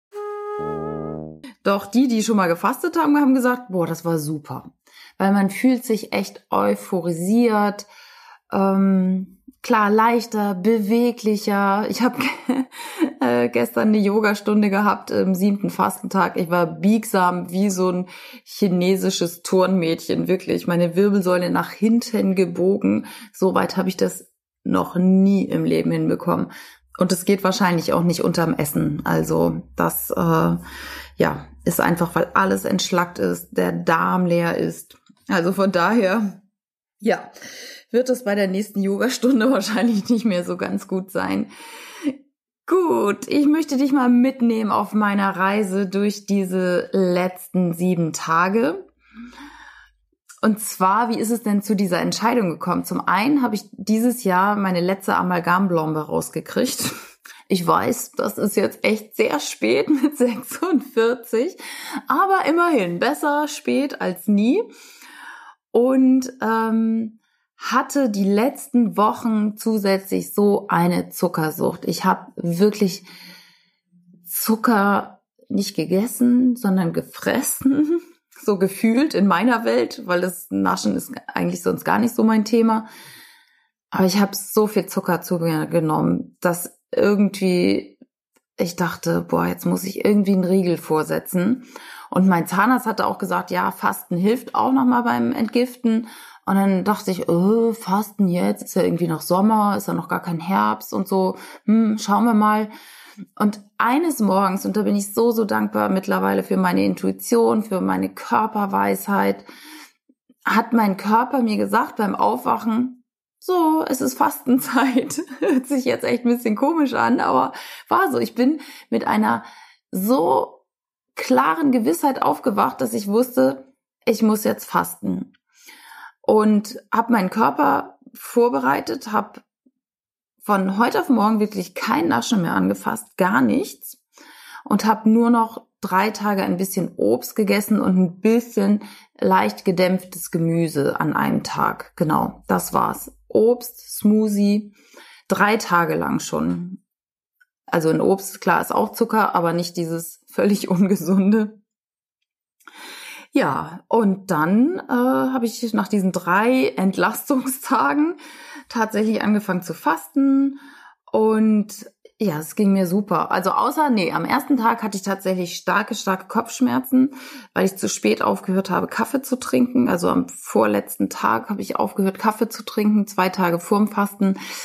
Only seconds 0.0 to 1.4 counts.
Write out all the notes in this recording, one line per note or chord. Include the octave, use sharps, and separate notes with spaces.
G#4
D#2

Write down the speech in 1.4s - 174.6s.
Doch die, die schon mal gefastet haben, haben gesagt, boah, das war super. Weil man fühlt sich echt euphorisiert. Ähm, klar leichter, beweglicher. Ich habe äh, gestern eine Yogastunde gehabt im siebten Fastentag. Ich war biegsam wie so ein chinesisches Turnmädchen, wirklich. Meine Wirbelsäule nach hinten gebogen. So weit habe ich das noch nie im Leben hinbekommen. Und es geht wahrscheinlich auch nicht unterm Essen. Also das äh, ja ist einfach, weil alles entschlackt ist, der Darm leer ist. Also von daher, ja, wird es bei der nächsten Yogastunde wahrscheinlich nicht mehr so ganz gut sein. Gut, ich möchte dich mal mitnehmen auf meiner Reise durch diese letzten sieben Tage. Und zwar, wie ist es denn zu dieser Entscheidung gekommen? Zum einen habe ich dieses Jahr meine letzte Amalgamblombe rausgekriegt. Ich weiß, das ist jetzt echt sehr spät mit 46, aber immerhin besser spät als nie. Und ähm, hatte die letzten Wochen zusätzlich so eine Zuckersucht. Ich habe wirklich Zucker nicht gegessen, sondern gefressen, so gefühlt in meiner Welt, weil das Naschen ist eigentlich sonst gar nicht so mein Thema. Aber ich habe so viel Zucker zu mir genommen, dass irgendwie ich dachte, boah, jetzt muss ich irgendwie einen Riegel vorsetzen. Und mein Zahnarzt hatte auch gesagt, ja, Fasten hilft auch nochmal beim Entgiften. Und dann dachte ich, oh, Fasten jetzt, ist ja irgendwie noch Sommer, ist ja noch gar kein Herbst und so. Hm, schauen wir mal. Und eines Morgens, und da bin ich so, so dankbar mittlerweile für meine Intuition, für meine Körperweisheit, hat mein Körper mir gesagt beim Aufwachen, so, es ist Fastenzeit. Hört sich jetzt echt ein bisschen komisch an, aber war so. Ich bin mit einer so klaren Gewissheit aufgewacht, dass ich wusste, ich muss jetzt fasten. Und habe meinen Körper vorbereitet, habe von heute auf morgen wirklich kein Naschen mehr angefasst, gar nichts. Und habe nur noch drei Tage ein bisschen Obst gegessen und ein bisschen leicht gedämpftes Gemüse an einem Tag. Genau, das war's. Obst, Smoothie, drei Tage lang schon. Also ein Obst, klar, ist auch Zucker, aber nicht dieses völlig ungesunde. Ja, und dann äh, habe ich nach diesen drei Entlastungstagen tatsächlich angefangen zu fasten und ja, es ging mir super. Also außer, nee, am ersten Tag hatte ich tatsächlich starke, starke Kopfschmerzen, weil ich zu spät aufgehört habe, Kaffee zu trinken. Also am vorletzten Tag habe ich aufgehört, Kaffee zu trinken, zwei Tage vorm Fasten.